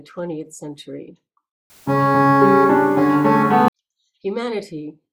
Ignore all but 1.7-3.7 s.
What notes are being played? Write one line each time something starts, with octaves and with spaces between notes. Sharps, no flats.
C#3 C#4
C#3
G3
D4
D3 C#4
A3 C#4
A3 B3